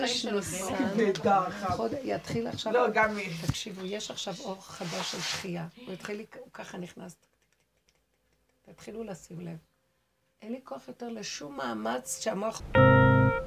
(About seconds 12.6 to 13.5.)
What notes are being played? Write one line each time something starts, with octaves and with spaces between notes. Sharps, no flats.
G#2 C3 A#4 C5 E6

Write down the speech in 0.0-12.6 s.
חודש שלו. ניסן, נהדר, אחד. חוד- יתחיל עכשיו, לא, גם... תקשיבו, יש עכשיו אור חדש של תחייה. הוא התחיל, הוא ככה נכנס. תתחילו לשים לב. אין לי כוח יותר לשום מאמץ שהמוח